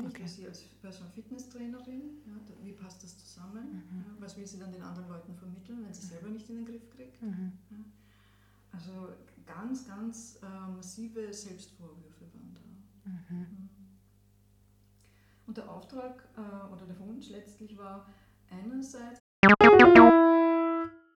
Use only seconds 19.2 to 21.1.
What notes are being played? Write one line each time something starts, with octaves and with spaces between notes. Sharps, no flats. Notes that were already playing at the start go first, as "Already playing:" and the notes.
G3
G#3
A#3 G#4
F#4
B3
F4
A#3 E4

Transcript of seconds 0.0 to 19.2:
nicht okay. für Sie als Personal Fitnesstrainerin. Ja, wie passt das zusammen? Mhm. Ja, was will sie dann den anderen Leuten vermitteln, wenn sie mhm. selber nicht in den Griff kriegt? Mhm. Ja, also ganz, ganz äh, massive Selbstvorwürfe waren da. Mhm. Und der Auftrag äh, oder der Wunsch letztlich war einerseits,